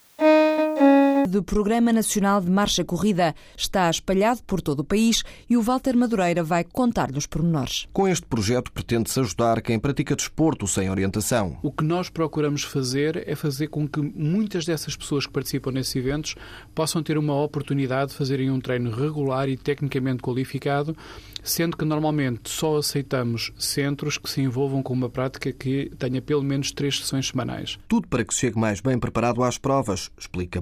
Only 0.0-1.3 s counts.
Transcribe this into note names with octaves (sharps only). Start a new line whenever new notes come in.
D#4
C#4